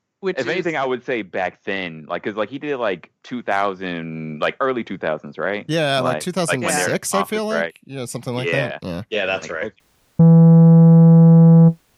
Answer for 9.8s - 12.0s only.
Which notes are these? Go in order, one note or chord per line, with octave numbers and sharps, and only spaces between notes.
E3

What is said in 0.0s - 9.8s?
which if is, anything, I would say back then, like, cause like he did like 2000, like early 2000s, right? Yeah, like, Like- 2006, like I feel like. they're Yeah, something like Yeah. that. Yeah. Yeah, that's like, right.